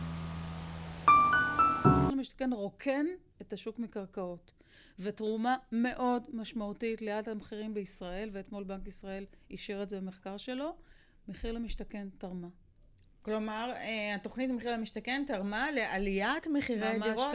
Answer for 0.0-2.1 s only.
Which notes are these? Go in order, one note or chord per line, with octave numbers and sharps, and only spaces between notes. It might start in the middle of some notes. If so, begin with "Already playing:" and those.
Already playing: E2
D6
F#6
E6
D2 C#3 F#3 E6